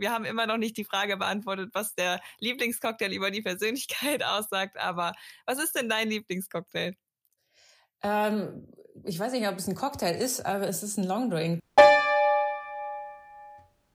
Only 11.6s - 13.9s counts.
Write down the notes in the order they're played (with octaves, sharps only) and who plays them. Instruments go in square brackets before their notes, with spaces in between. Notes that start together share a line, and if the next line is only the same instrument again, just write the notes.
[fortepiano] D5 G#5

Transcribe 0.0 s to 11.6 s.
Wir haben immer noch nicht die Frage beantwortet, was der Lieblingscocktail über die Persönlichkeit aussagt, aber was ist denn dein Lieblingscocktail? Ähm, ich weiß nicht, ob es ein Cocktail ist, aber es ist ein Longdrink.